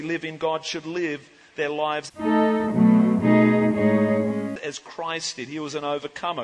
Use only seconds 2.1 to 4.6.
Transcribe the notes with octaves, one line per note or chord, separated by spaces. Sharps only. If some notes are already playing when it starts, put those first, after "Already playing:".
A3 D#4 A4
B2 F#3 A3
B2 A3 D#4 G#4
A2 G#3 D#4 G#4 C#5
G#3 C#4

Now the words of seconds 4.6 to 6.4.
as Christ did. He was an overcomer.